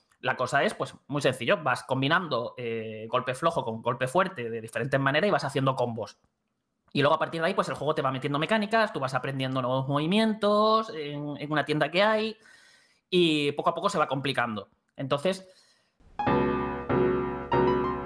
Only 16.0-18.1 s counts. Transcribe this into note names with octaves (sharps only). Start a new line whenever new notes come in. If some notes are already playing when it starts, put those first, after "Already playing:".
G#5
C#2 B2 F#3 A5
C#2 B2 F#3
C#2 B2 F#3 A#5
B5
C6